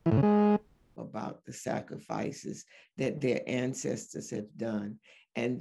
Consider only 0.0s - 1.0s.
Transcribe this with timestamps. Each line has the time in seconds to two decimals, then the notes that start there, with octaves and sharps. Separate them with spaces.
0.06 E3
0.12 A2
0.17 C#3
0.23 G#3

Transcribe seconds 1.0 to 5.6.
about the sacrifices that their ancestors have done and